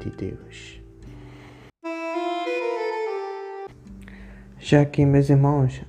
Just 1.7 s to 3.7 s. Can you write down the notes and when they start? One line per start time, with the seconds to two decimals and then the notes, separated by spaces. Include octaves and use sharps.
1.85 E4
2.15 F4
2.46 B4
2.61 A#4
2.77 A4
2.91 A4
3.07 G4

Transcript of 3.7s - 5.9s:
Já que, meus irmãos,